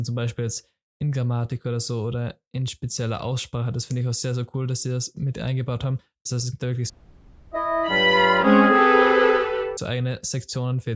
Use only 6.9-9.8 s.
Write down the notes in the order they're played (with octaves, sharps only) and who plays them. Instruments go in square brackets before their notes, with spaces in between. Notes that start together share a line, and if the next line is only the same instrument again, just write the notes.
[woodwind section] E4 D#5
[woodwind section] G2 F#3 F4 [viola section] B5
[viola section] G#3 C#4 [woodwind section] C4 G#4
[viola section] G4 A4 B4